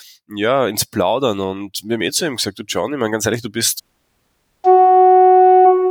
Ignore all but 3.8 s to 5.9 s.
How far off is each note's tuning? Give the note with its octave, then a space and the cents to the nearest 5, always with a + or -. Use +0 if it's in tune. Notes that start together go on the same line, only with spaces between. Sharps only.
F#4 +0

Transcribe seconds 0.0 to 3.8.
ja, ins Plaudern. Und wir haben eh zu ihm gesagt, du John, ich meine ganz ehrlich, du bist,